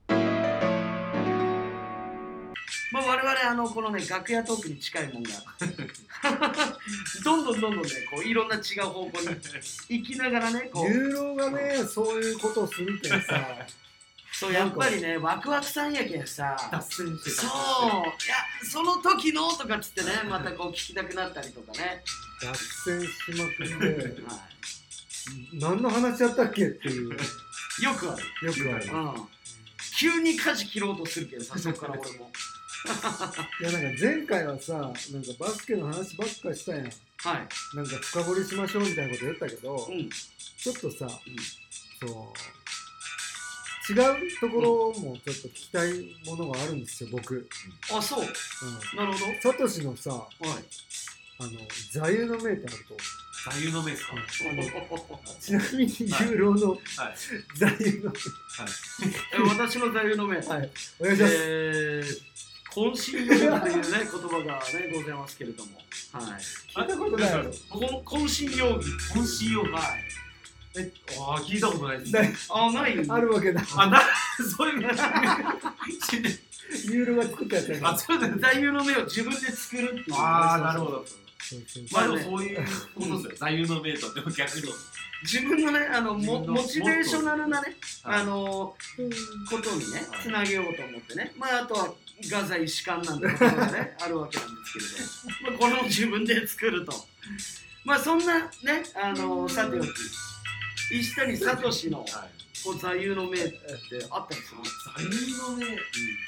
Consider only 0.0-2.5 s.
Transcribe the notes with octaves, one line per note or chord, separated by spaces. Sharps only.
A2 F#3 A#3 C#4 E4 E5
D#5
D5
A2 F3 A3 C#5
A2 F#3 A#3 D4
F#4
F#4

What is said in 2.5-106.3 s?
まあ、我々あのこのね楽屋トークに近いもんがどんどんどんどんねこういろんな違う方向に行きながらねこう。がねそういうことをするけんさ。そうやっぱりねワクワクさんやけんさそういやその時のとかっつってねまたこう聞きたくなったりとかね、脱線しまくっては何の話やったっけっていう。よい、よくある、くある。うん、急に舵切ろうとするけどさそこから俺もいやなんか前回はさなんかバスケの話ばっかしたやん。はい。なんか深掘りしましょうみたいなこと言ったけど、うん。ちょっとさ、そう違うところもちょっと聞きたいものがあるんですよ僕、あそう。うん、なるほど。サトシのさはい。あの座右の銘ってあると座右の銘ですか？ちなみにユーロのはい。座右のえ私の座右の銘、銘。はい。お願いします、えー、渾身用義というね言葉がねございますけれども。はい。聞いたことない。やろこ渾身用義渾身用はい。えああ聞いたことないですない。あない。あるわけだあなそうい。うユーロが作ったやつやからあそうだね座右の銘を自分で作るっていうああなるほど。まあでもそういうことですよ。座右の銘とでも逆に。自分のねあのモモチベーショナルなねはいあのことにねはいつなげようと思ってね。まああとはガザ石棺なんてことがね あるわけなんですけれど、まあ、これを自分で作ると。まあそんなねあのさておき。石谷聡のはいこう座右の銘ってあったりす？る座右の銘。